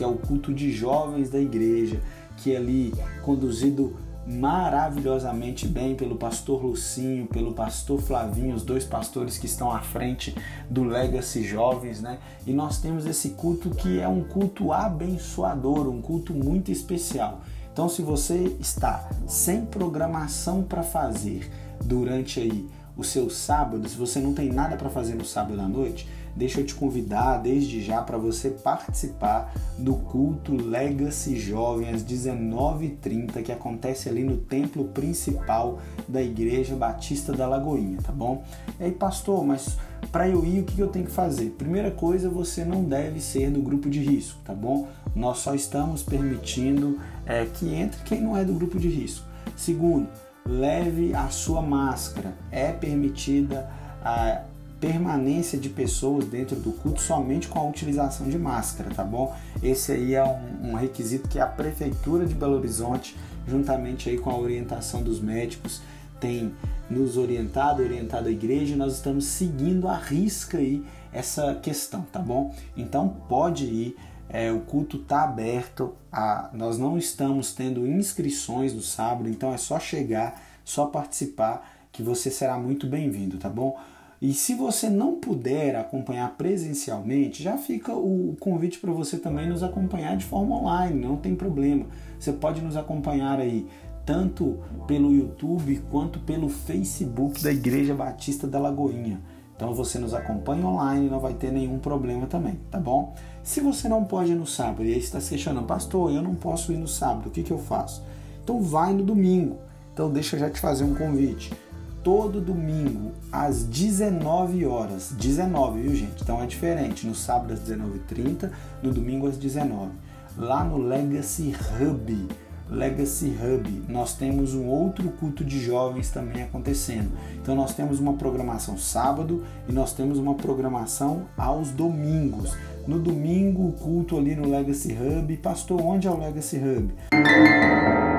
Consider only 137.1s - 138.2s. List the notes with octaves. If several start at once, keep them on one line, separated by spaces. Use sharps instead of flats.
D3 C7
A6
B6
D3
C7
E1 B6
E1